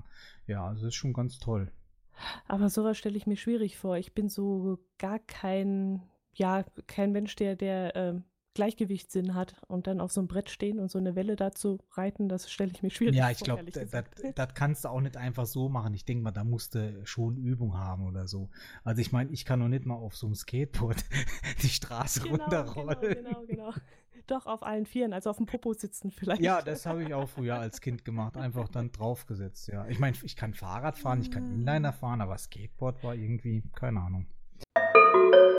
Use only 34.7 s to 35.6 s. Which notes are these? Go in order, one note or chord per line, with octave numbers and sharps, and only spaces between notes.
E5
A4
F#4
C#5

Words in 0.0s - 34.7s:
Ähm, ja, also das ist schon ganz toll. Aber sowas stelle ich mir schwierig vor. Ich bin so gar kein, ja, kein Mensch, der, der äh, Gleichgewichtssinn hat und dann auf so einem Brett stehen und so eine Welle dazu reiten, das stelle ich mir schwierig vor. Ja, ich glaube, das kannst du auch nicht einfach so machen. Ich denke mal, da musst du schon Übung haben oder so. Also ich meine, ich kann noch nicht mal auf so einem Skateboard die Straße genau, runterrollen. Genau, genau, genau. Doch, auf allen Vieren, also auf dem Popo sitzen vielleicht. Ja, das habe ich auch früher als Kind gemacht. Einfach dann draufgesetzt, ja. Ich meine, ich kann Fahrrad fahren, ich kann Inliner fahren, aber Skateboard war irgendwie, keine Ahnung.